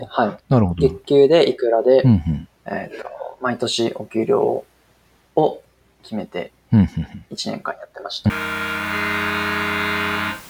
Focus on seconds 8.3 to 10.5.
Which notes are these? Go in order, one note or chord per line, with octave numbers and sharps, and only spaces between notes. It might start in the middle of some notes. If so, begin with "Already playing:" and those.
Already playing: F#2 F3 G#3 D#4 A#4
G#4